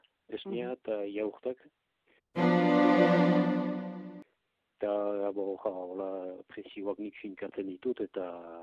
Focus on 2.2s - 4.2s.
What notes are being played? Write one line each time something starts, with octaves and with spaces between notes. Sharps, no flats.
F3 F#3 B3 D4